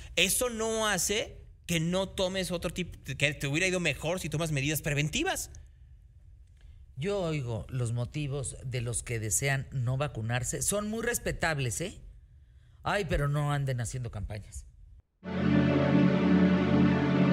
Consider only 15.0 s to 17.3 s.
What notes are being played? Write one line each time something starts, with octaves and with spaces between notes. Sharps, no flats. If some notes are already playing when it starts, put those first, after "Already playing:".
F2 C#3 F#3 A3 D4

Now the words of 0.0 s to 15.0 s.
Eso no hace que no tomes otro tipo, que te hubiera ido mejor si tomas medidas preventivas. Yo oigo los motivos de los que desean no vacunarse. Son muy respetables, ¿eh? Ay, pero no anden haciendo campañas.